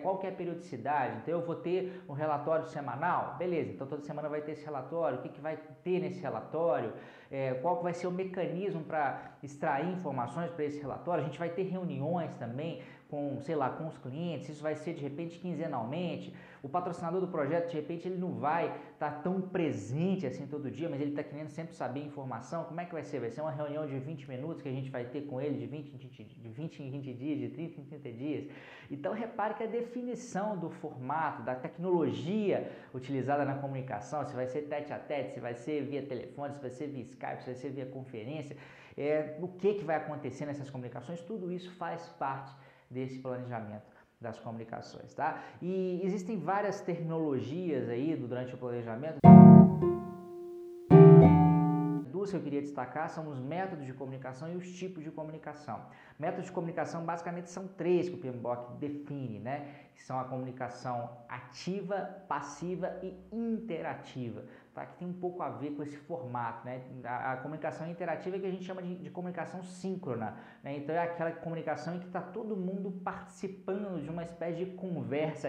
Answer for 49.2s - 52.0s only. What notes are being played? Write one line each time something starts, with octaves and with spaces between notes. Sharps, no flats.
A2 D#3 F#3 F5
F4
D3 E3 D4 G4
D4 G#4 F#5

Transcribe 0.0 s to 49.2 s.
Qual que é a periodicidade? Então eu vou ter um relatório semanal? Beleza, então toda semana vai ter esse relatório. O que, que vai ter nesse relatório? É, qual que vai ser o mecanismo para extrair informações para esse relatório? A gente vai ter reuniões também com, sei lá, com os clientes, isso vai ser de repente quinzenalmente. O patrocinador do projeto, de repente, ele não vai estar tá tão presente assim todo dia, mas ele está querendo sempre saber informação. Como é que vai ser? Vai ser uma reunião de 20 minutos que a gente vai ter com ele de 20 em 20, de 20 em 20 dias, de 30 em 30 dias. Então, repare que a definição do formato, da tecnologia utilizada na comunicação, se vai ser tete a tete, se vai ser via telefone, se vai ser via Skype, se vai ser via conferência, é, o que, que vai acontecer nessas comunicações, tudo isso faz parte desse planejamento das comunicações, tá? E existem várias terminologias aí durante o planejamento.